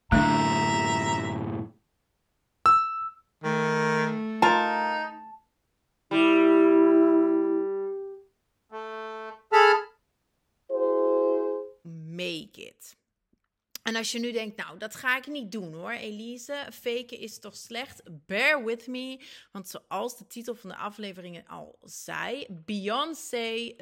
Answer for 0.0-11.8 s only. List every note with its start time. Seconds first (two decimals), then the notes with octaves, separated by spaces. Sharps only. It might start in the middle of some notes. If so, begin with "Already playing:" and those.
0.12 F#2 A2 D3 A3 D4 E5 A#5
2.66 E6
3.44 D#3 A3
4.42 D#4 F4 A#4 A5
6.11 G3 E4
8.72 A3
9.52 G#4 A4 A5 B5 F6
10.72 E4 F#4 G#4 C5